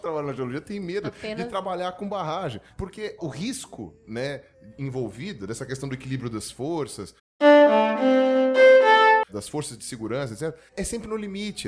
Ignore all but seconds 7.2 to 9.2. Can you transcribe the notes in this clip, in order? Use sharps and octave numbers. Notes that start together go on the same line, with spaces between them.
D4
A3
C4
C5
A4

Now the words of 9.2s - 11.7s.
das forças de segurança, etc., é sempre no limite,